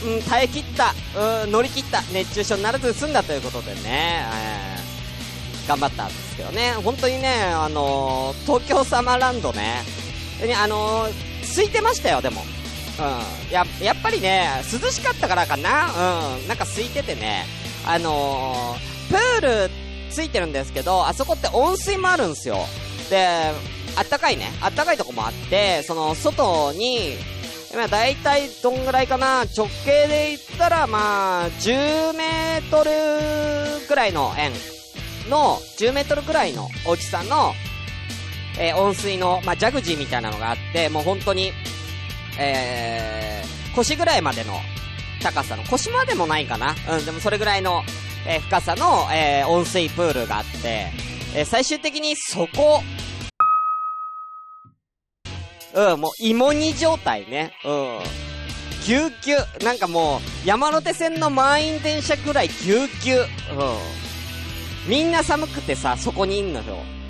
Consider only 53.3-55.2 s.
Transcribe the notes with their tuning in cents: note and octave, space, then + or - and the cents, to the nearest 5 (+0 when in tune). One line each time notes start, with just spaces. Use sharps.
D#6 +30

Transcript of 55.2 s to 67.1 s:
うん、もう芋煮状態ね。うん。ぎゅうぎゅう。なんかもう、山手線の満員電車くらいぎゅうぎゅう。うん。みんな寒くてさ、そこにいんのよ。